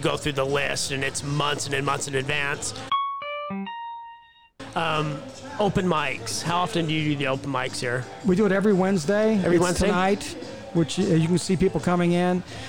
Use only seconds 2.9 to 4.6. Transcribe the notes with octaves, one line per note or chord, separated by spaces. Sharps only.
C#6
D5
G3
A#5